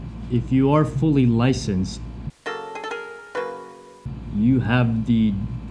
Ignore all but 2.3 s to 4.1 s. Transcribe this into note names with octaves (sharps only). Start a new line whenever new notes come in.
C#3 F#3 A#3 A4
G#4
A4
G#4 A#4
C#3 F#3 A#3 B4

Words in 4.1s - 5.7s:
you have the